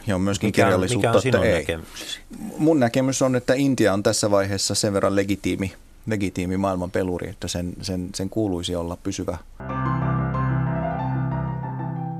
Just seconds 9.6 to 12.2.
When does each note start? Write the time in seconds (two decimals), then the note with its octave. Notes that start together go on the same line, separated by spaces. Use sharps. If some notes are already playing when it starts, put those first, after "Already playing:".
Already playing: C2
9.69 C3 D6
9.85 E3 C6
10.02 C2 D6
10.18 C2
10.34 C3 C6
10.50 E3
10.66 C2 A#5
10.75 E5
10.82 C2 F5
10.91 G5
10.99 C3 A5
11.14 E3
11.31 C2 A#5
11.47 C2 A#5
11.63 C3 A5
11.79 E3 A5
11.96 G5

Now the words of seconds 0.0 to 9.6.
Ja on myöskin mikä on, kirjallisuutta, mikä on sinun että ei. näkemyksesi? Mun näkemys on, että Intia on tässä vaiheessa sen verran legitiimi legitiimi maailman peluri, että sen, sen, sen kuuluisi olla pysyvä,